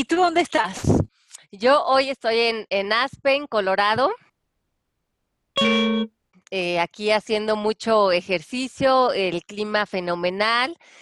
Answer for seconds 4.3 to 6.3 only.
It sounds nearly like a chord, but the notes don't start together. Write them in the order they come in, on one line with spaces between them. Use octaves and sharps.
C#5 A3 A#4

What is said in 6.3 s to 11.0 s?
eh, aquí haciendo mucho ejercicio, el clima fenomenal